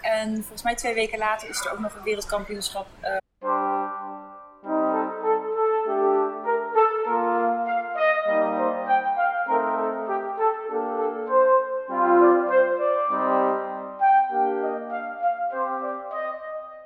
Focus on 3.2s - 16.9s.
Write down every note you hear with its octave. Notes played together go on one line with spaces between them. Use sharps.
G3 D4 G4 C5
G3 C4 D#4
A4
A4
A4
A3 D4 G4
A#4
A4
A#3 F4 A#4
F5
F5
D#5
G3 A#3 D#4
C5
G5
F5
A3 C4 D#4 A#4
A4
G4
A4
A#3 D4 G4 A4
A4
C5
G3 C4 F4
D5
C5
D5
G3 C4 D#4 G4
G5
A#3 D4 G4
D#5
F5
F5
C4 G4 C5
D5
D#5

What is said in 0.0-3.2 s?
En volgens mij twee weken later is er ook nog een wereldkampioenschap